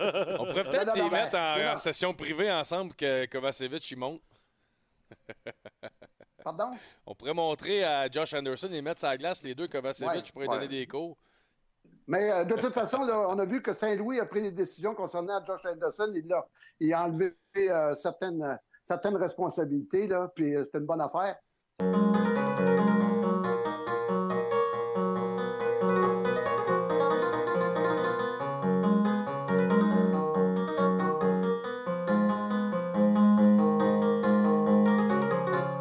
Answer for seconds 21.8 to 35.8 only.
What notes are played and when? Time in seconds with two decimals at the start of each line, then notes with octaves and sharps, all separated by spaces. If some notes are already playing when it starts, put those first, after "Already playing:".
Already playing: F#2
21.93 G#3
22.14 B3 G#4
22.25 A#4
22.36 C#3 B4
22.47 B4
22.57 F#2 B4
22.67 A#4
22.77 G#3 G#4
22.88 A#4
23.01 A#2
23.23 F#3
23.44 A#2 F4
23.65 A#3 D#4
23.87 A#2 F4
24.08 F#3
24.30 A#2 D#5
24.51 A#3 C#5
24.73 A#2
24.95 F#3
25.16 A#2
25.38 B3
25.60 A#2 B4
25.81 F#3
25.89 B4
25.96 F#4
26.03 A#2 G#4
26.25 B3 B4
26.36 D#5
26.46 A#2 C#5
26.58 G#4
26.67 F3 F#4
26.90 A#2 D#4
27.00 C#4
27.10 B3 D#4
27.22 F4
27.33 A#2 D#4
27.47 F4
27.55 F3
27.61 F4
27.76 A#2 D#4
27.85 F4
27.90 D#4
27.97 B3
28.04 F4
28.19 B3
28.40 C#3
28.62 F#2
28.83 G#3
29.05 B3 G#4
29.27 C#3
29.48 F#2 A#4
29.59 B4
29.70 G#3 A#4
29.81 D#4
29.91 F#2
30.13 D#3
30.35 F#2
30.56 A#3
30.68 D#4
30.78 F#2 C#4
30.99 D#3 F#4
31.21 F#2 G#4
31.43 A#3
31.64 B3
31.87 F3
32.08 G#2 F4
32.29 G#3
32.51 B3
32.72 F3
32.95 G#2
33.16 G#3
33.38 G#2
33.59 D#3
33.80 G#2 D#4
34.02 A#3
34.23 G#2 F4
34.44 D#3
34.67 G#2
34.86 A#3 A#4
34.98 G#4
35.10 C#3 F#4
35.22 A#4
35.31 F3 G#4
35.47 F#4
35.52 C#3 F4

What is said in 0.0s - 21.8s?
On pourrait peut-être les mettre en, session privée ensemble que Kovacevic il monte. Pardon? On pourrait montrer à Josh Anderson et mettre sa glace les deux Kovacevic Ouais, pourrait ouais. donner des cours. Mais euh, de toute façon, là, on a vu que Saint-Louis a pris des décisions concernant Josh Anderson. Il a, il a enlevé euh, certaines, euh, certaines responsabilités, là, puis euh, c'était une bonne affaire.